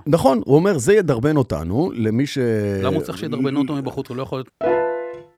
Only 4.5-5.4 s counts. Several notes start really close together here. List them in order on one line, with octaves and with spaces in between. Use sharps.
E5 B4 F4 A5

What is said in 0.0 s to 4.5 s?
נכון, הוא אומר, זה ידרבן אותנו, למי ש... למה הוא צריך שידרבנו אותו מבחוץ? הוא לא יכול להיות.